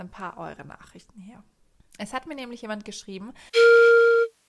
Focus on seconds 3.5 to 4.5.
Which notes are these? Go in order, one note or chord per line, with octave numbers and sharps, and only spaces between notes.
A#4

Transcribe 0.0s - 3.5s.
ein paar eure Nachrichten her. Es hat mir nämlich jemand geschrieben,